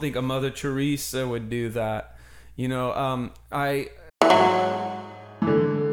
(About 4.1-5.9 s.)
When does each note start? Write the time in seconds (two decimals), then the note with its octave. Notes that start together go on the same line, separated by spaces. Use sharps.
4.22 E3
4.30 G#2 F#3
5.42 E3
5.47 D3